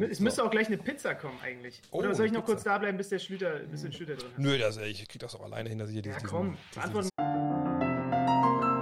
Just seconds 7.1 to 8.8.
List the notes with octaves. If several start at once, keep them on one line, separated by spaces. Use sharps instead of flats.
D3 F5
D3
F2
F2
C3 E5
C3
C3 F5
C3 A#5
A#3 C6
C3 E6